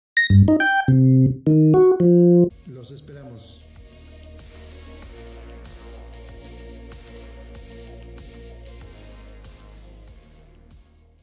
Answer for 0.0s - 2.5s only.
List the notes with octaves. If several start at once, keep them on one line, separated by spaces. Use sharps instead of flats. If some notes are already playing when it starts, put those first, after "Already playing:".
A#6
G2
D#4
G5
C3
D#3
F#4
F3